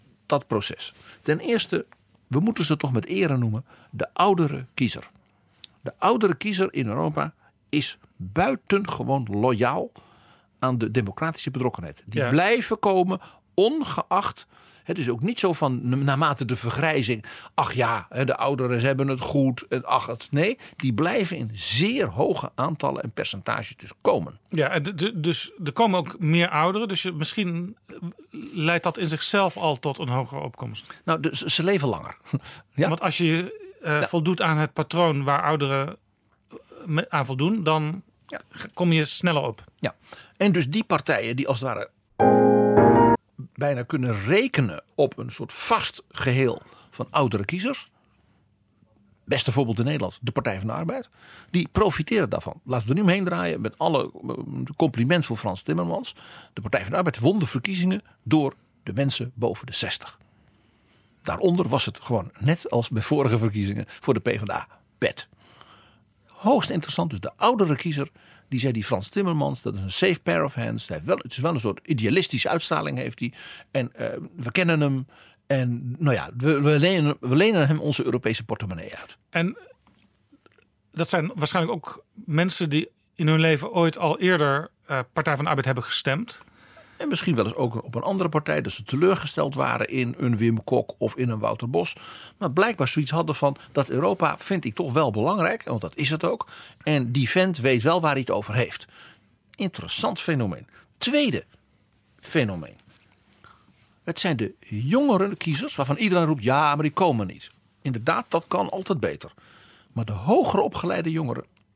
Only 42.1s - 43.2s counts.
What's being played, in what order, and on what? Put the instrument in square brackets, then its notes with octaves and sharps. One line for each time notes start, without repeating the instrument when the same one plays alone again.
[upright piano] A#2 G#3 C4 G5
C2 A#2 G3 A#3 G#5
A#5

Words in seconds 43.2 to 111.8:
bijna kunnen rekenen op een soort vast geheel van oudere kiezers. Beste voorbeeld in Nederland, de Partij van de Arbeid. Die profiteren daarvan. Laten we er nu omheen draaien met alle eh, compliment voor Frans Timmermans. De Partij van de Arbeid won de verkiezingen door de mensen boven de 60. Daaronder was het gewoon net als bij vorige verkiezingen voor de PvdA pet. Hoogst interessant, dus de oudere kiezer, die zei die Frans Timmermans, dat is een safe pair of hands. Hij heeft wel, het is wel een soort idealistische uitstraling heeft hij. En eh, we kennen hem. En nou ja, we, we, lenen, we hem onze Europese portemonnee uit. En dat zijn waarschijnlijk ook mensen die in hun leven ooit al eerder eh, Partij van de Arbeid hebben gestemd. En misschien wel eens ook op een andere partij. Dat ze teleurgesteld waren in een Wim Kok of in een Wouter Bos. Maar blijkbaar zoiets hadden van dat Europa vind ik toch wel belangrijk. Want dat is het ook. En die vent weet wel waar hij het over heeft. Interessant fenomeen. Tweede fenomeen. Het zijn de jongere kiezers waarvan iedereen roept ja maar die komen niet. Inderdaad dat kan altijd beter. Maar de hoger opgeleide jongeren